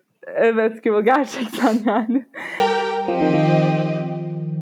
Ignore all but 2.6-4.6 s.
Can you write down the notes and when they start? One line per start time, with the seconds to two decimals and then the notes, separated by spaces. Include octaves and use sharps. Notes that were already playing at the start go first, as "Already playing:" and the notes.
Already playing: G3 G4 A#4 G5
3.08 F3 C4 G4 D#5
3.21 D#3
3.34 F3